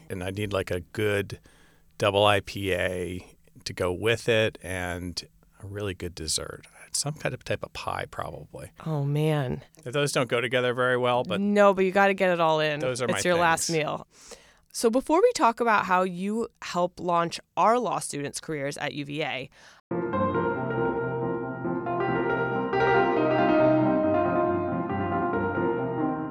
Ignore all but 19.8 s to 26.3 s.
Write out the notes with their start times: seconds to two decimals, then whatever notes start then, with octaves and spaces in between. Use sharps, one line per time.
19.91 F3 A#3
20.13 G2 C5
20.34 F3 A#3 A#4
20.55 C3
20.70 A#4
20.77 F3 C4
20.85 A#4
20.99 C3
21.21 F3 C4
21.42 C3
21.64 F3 C4
21.86 C3 F4
22.00 G4
22.08 F3 C4
22.15 A#4
22.30 C3 A#4
22.51 G3 C4
22.73 C3 G4
22.80 A#4
22.87 G4
22.94 G3 C4 F4
23.16 C3 D#4
23.31 G4
23.38 G3 C4 F4
23.49 D#4
23.59 C3
23.81 G3 C4
24.03 G2 D#4
24.14 F4
24.25 F3 C4 D#4
24.35 F4
24.46 G2
24.68 F3 C4
24.89 G2 G4
25.00 F4
25.11 F3 C4 F4
25.22 F4
25.33 G2 A#4
25.54 F3 C4 A#4
25.77 C3
25.98 D#3 C4